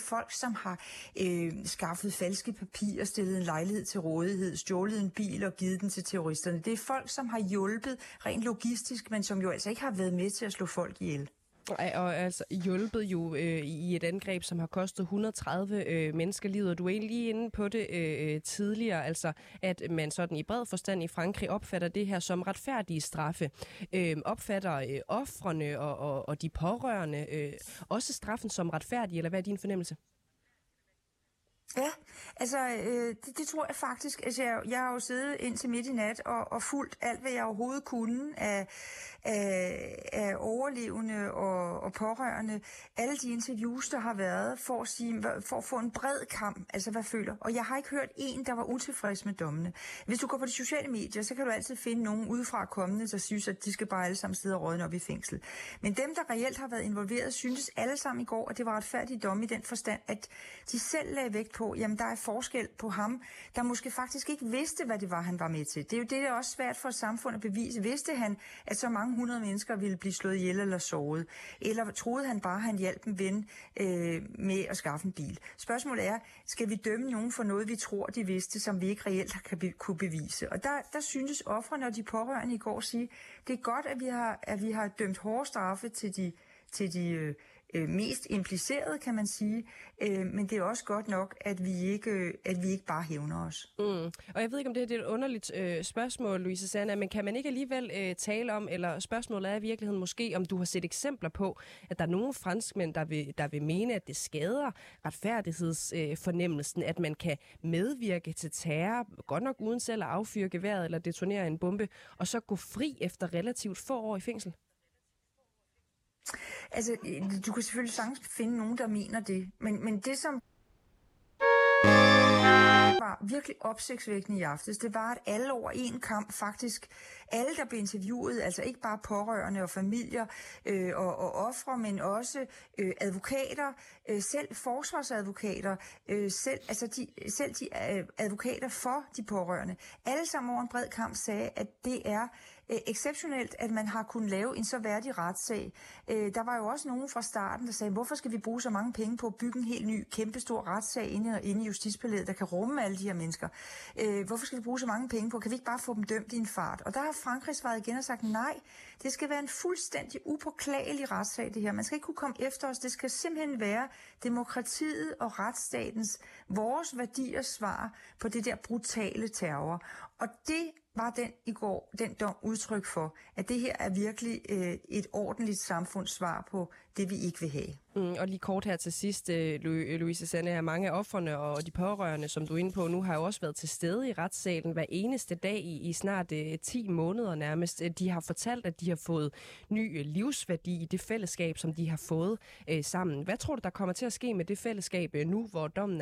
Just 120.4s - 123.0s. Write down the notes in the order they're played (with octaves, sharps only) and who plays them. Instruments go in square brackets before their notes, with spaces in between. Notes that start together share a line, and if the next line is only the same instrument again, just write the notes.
[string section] A#4 [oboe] C#5
[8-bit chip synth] G#2 G#3 [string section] C4 D6 A6
[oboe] C4 [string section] F#4 G5